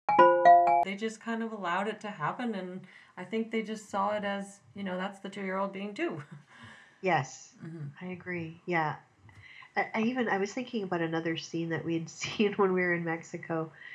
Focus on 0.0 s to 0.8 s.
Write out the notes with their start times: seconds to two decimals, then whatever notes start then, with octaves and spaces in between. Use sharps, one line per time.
0.09 G#5
0.19 F4 C5 B5
0.45 F5
0.67 G#5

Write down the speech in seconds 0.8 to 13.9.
They just kind of allowed it to happen, and I think they just saw it as, you know, that's the two year old being two. Yes, mm-hmm. I agree. Yeah. I, I even I was thinking about another scene that we had seen when we were in Mexico